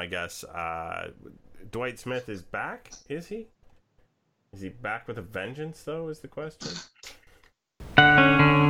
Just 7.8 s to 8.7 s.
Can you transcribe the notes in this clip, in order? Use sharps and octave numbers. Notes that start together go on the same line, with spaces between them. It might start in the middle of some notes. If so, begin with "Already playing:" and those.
D3 F#5
C#4
D3